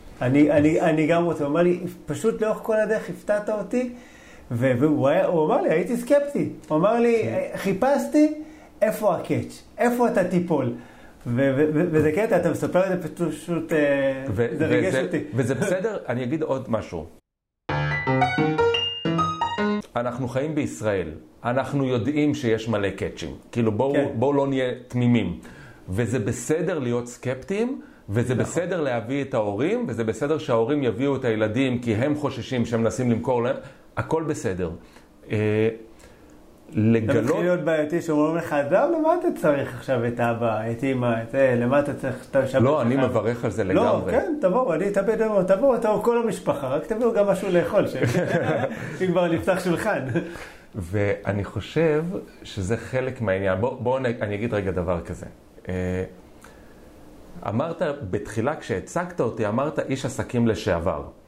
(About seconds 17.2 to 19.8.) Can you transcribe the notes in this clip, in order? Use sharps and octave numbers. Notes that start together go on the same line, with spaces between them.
D2
B6
C3
F#5
D#3
A#4
F7
E3
D#6
A#5
G#3